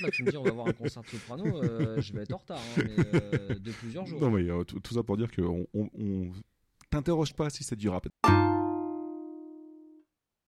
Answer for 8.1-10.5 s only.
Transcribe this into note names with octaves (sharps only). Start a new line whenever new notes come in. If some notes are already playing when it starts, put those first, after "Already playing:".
G2 D#4 F4 A5 D6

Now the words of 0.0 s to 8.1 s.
là, tu me dis, on va voir un concert de soprano, euh, je vais être en retard, hein, mais euh, de plusieurs jours. Non, mais euh, tout, ça pour dire que on, on, on- t'interroge pas si c'est du rap.